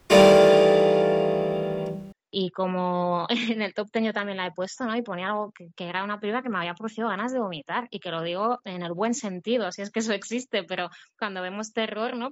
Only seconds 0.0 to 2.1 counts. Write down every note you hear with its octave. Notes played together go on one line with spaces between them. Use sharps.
D#3 E3 G3 A3 F4